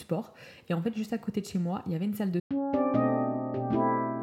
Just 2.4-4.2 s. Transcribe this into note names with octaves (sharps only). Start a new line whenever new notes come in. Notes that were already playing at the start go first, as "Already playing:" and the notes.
C#4
C4 D4 G4 D5
B2 A3 C4 D4 D#5
B2 G4
A3 C4 E4 G4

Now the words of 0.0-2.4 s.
sport. Et en fait, juste à côté de chez moi, il y avait une salle de